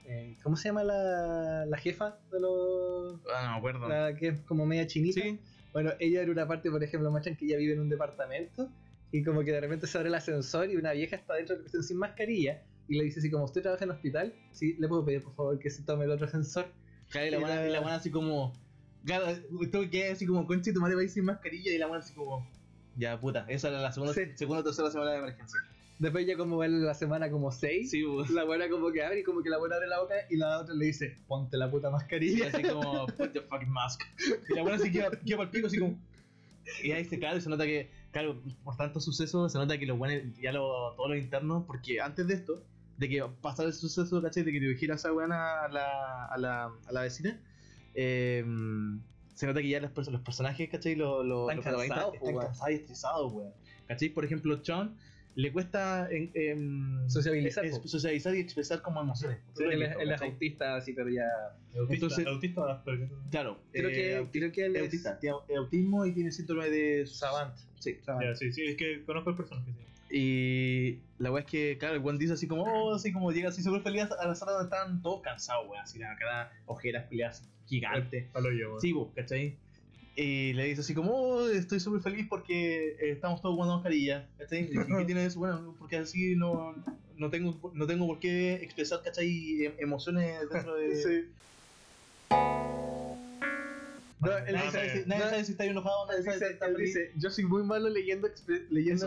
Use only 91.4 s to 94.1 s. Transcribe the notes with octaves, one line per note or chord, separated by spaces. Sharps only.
D2 B3 G#5
C#4 D4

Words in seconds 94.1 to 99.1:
No, Nadie, Ah, sabe, nadie no, sabe si está enojado, nadie sabe si dice, está él feliz. dice, yo soy muy malo leyendo, leyendo Eso.